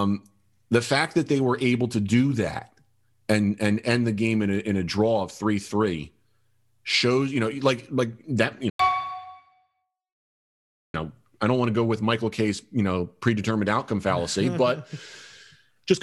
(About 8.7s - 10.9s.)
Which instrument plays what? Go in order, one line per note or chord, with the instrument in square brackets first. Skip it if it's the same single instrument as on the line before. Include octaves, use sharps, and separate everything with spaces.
[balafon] F#5 C#6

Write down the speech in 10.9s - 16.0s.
know, I don't want to go with Michael Kay's, you know, predetermined outcome fallacy, but just